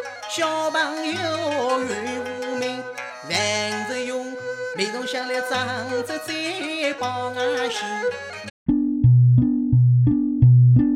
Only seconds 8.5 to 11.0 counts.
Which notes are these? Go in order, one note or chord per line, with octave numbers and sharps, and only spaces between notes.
B3 D4
B2
B3 D4
B2
B3 D4
B2
B3 D4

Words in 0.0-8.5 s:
小朋友怨无名，万事用眉中想来长着再帮俺心。